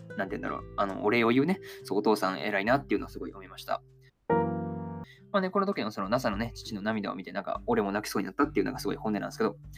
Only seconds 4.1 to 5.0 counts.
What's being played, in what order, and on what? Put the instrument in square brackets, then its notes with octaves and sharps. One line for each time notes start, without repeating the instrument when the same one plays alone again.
[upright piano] F#2 E3 A#3 [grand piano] A#4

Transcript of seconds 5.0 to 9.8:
まあね、この時のその NASA のね、父の涙を見て、なんか俺も泣きそうになったっていうのがすごい本音なんですけど、